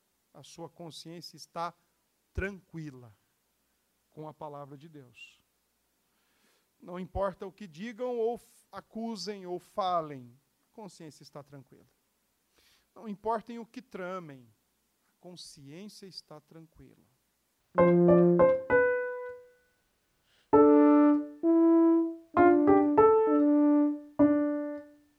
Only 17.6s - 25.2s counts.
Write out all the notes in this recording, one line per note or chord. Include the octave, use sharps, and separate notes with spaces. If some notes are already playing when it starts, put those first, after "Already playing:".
F3 C5
D5
C5
B4
D4 A4
E4
D4 F4
G4
A4
D4
D4